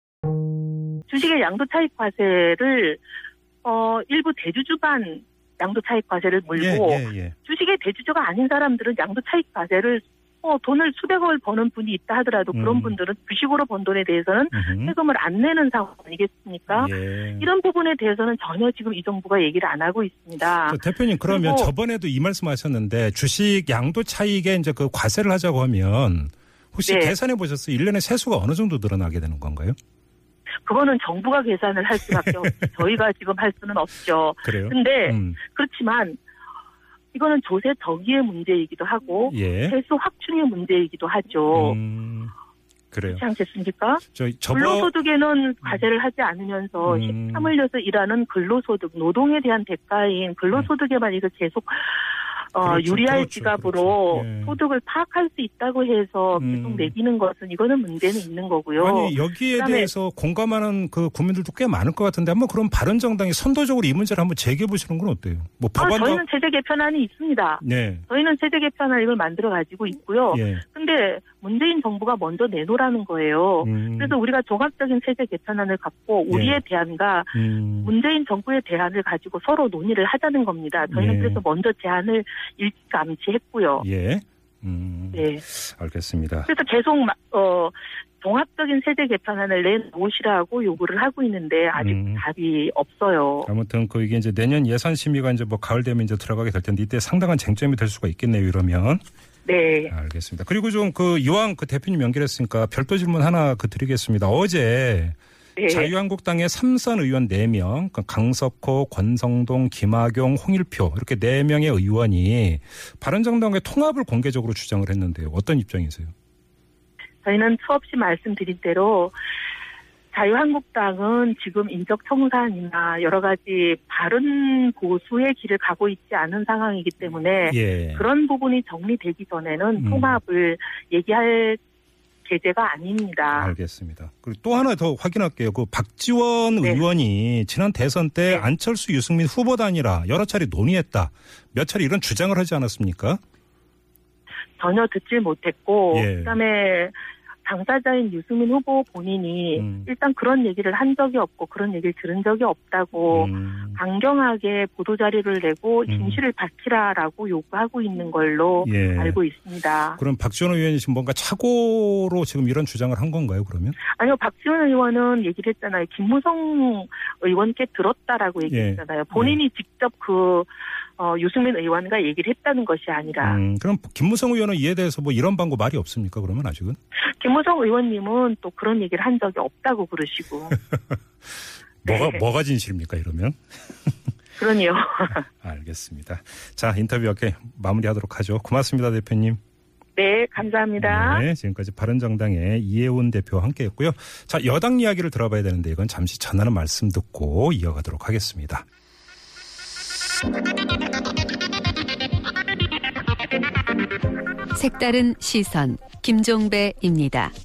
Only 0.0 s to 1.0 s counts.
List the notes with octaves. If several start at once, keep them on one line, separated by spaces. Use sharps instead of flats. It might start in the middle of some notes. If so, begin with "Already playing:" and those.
D#3